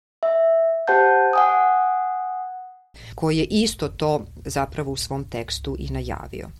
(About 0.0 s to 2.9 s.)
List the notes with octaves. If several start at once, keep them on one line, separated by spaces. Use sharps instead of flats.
E5
G4 C5 F#5 A5 G6
F#5 G#5 D#6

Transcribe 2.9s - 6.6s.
koji je isto to zapravo u svom tekstu i najavio.